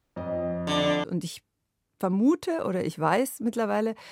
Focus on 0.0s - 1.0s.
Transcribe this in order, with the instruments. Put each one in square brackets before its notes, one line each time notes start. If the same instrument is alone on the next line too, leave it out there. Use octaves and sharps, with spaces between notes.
[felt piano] F2 D#5
[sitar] D3 [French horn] D4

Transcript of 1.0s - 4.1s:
Und ich vermute oder ich weiß mittlerweile,